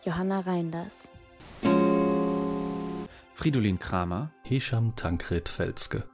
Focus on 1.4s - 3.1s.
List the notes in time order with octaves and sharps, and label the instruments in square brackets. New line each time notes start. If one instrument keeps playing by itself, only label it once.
[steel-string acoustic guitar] F3 G#3 C#4 F4 F#4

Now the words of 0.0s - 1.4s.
Johanna Reinders.